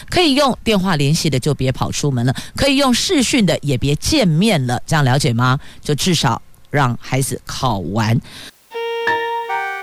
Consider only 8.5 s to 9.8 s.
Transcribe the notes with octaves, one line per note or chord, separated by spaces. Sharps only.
A#4
A#5 A6
G4 F#5 G5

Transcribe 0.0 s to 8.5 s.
可以用电话联系的就别跑出门了，可以用视讯的也别见面了，这样了解吗？就至少让孩子考完。